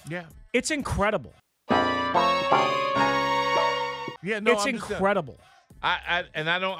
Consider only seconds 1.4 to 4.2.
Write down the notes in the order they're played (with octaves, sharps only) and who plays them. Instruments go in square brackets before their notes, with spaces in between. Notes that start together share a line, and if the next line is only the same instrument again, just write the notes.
[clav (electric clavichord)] A#1 [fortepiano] F2 D#5 [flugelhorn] D5 [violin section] B5
[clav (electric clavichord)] F3 A3 B4 [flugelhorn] C#5 [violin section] A#5 C#6 E6
[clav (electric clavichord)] D2 C3 C#4 [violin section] D5 C6 D#6
[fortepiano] C#2 G#5 [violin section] B4 A#5 C#6
[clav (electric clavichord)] D5 E5 A5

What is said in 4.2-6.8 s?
Yeah, no, it's I'm just, uh, incredible. I, I and I don't.